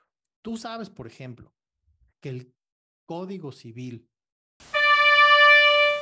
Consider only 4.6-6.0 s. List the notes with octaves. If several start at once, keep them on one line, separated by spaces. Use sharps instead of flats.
D5